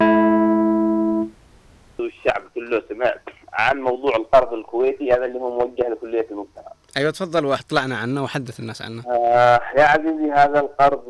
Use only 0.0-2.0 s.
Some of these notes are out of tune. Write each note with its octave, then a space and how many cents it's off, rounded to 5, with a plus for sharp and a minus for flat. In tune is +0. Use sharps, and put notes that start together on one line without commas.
A3 -40 E4 -5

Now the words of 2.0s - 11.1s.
والشعب كله سمعت عن موضوع القرض الكويتي هذا اللي هو موجه لكلية المجتمع. أيوه تفضل واطلعنا عنه وحدث الناس عنه. آه يا عزيزي هذا القرض